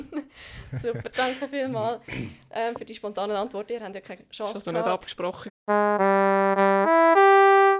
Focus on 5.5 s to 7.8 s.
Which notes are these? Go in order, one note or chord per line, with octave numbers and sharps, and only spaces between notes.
G#3
G3
G3
E4
G4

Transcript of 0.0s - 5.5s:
Super, danke vielmals ähm, für die spontane Antwort. Ihr habt ja keine Chance Das war noch nicht abgesprochen.